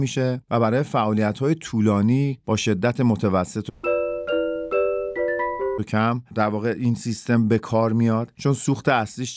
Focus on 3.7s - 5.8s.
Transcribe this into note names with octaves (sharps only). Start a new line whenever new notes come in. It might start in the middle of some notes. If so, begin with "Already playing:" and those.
F4 B4 D5 E6 E7
E4 B4 D5 F6 F7
G4 B4 D5 E6 E7
F4 B4 D5 B6
A6
B5 B6
G4 C5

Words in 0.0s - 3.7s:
میشه و برای فعالیت های طولانی با شدت متوسط